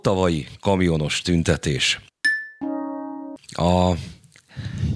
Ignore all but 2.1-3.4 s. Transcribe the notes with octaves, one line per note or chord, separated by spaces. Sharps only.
A6
C#4 D#4